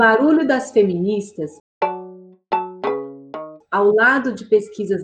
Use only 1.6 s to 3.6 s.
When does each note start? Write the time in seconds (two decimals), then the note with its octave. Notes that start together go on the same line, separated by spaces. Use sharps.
1.82 F#3 D5 A5
2.52 F#3 A5
2.84 C#3 B4
3.34 D#3